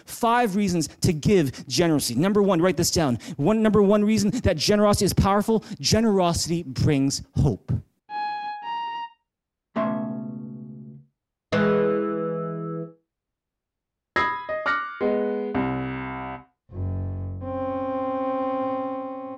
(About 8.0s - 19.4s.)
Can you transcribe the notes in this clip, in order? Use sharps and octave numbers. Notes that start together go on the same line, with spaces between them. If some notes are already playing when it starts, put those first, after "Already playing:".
G#5
A#5
C#2 B2 A3 C#4 E5 C6
E3 G#3
B5 D#6 E6 G#6 A#6 C7
D#5
D6 F6 F#6 A#6 C#7
G#3 B3
C2
F#1 F#2
C4 C#4